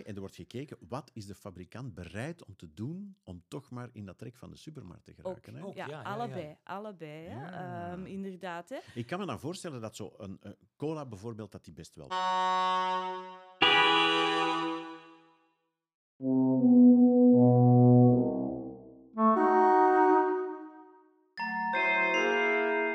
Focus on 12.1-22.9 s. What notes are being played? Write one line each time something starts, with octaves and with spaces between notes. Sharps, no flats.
F#3
E3 G4 G#4 B4
C3
B3
B3
B2
C2
A3
D#4 F#4
F#3 A3 F#5 A#5 A6
F#3 E4 F#4 C5 E5 G6 C7 D#7
A#3 E4 G#4 G#5 C7 F7